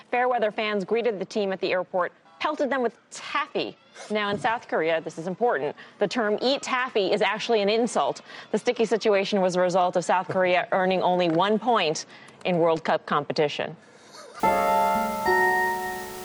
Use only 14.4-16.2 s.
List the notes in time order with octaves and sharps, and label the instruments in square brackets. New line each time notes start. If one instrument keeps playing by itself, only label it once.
[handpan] G3 C#5 D#5 [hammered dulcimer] A4 [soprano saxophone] F5
[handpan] A3
[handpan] F#4 F#5 [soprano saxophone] A#5